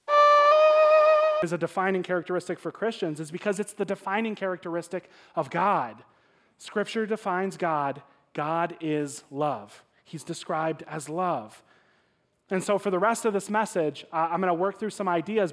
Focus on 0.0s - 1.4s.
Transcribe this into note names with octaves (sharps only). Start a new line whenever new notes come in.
D5
D#5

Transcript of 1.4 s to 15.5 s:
is a defining characteristic for Christians is because it's the defining characteristic of God. Scripture defines God. God is love. He's described as love. And so, for the rest of this message, uh, I'm going to work through some ideas,